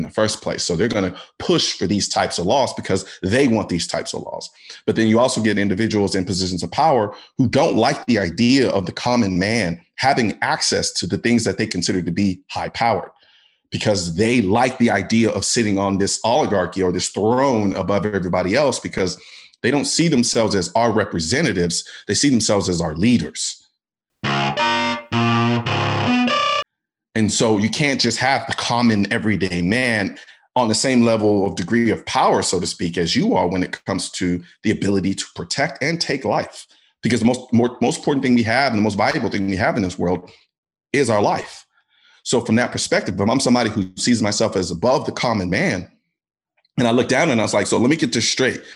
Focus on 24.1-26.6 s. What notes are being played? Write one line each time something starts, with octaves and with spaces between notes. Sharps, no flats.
C#2
D5 A#5
A#2
C#2 G#2
B3
C#5 D5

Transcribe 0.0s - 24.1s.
the first place. So they're going to push for these types of laws because they want these types of laws. But then you also get individuals in positions of power who don't like the idea of the common man having access to the things that they consider to be high powered because they like the idea of sitting on this oligarchy or this throne above everybody else because they don't see themselves as our representatives, they see themselves as our leaders.